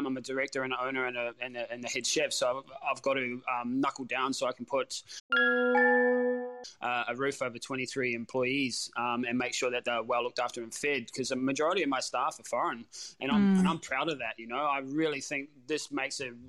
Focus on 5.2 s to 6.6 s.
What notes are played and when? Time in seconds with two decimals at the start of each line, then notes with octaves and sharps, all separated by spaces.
5.32 B3 F6 G#6
5.75 G#5 A6